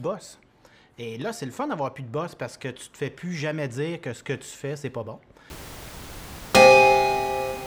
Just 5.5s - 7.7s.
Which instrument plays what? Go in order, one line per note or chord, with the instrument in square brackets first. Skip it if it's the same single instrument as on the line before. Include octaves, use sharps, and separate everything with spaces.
[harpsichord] C3 [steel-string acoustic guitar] G#5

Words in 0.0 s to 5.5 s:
boss. Et là, c'est le fun d'avoir plus de boss parce que tu te fais plus jamais dire que ce que tu fais, c'est pas bon.